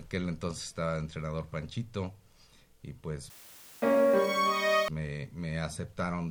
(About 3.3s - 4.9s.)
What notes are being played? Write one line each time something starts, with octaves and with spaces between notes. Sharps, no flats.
A#3 C#4
G3 C#6
D#5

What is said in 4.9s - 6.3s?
me, me aceptaron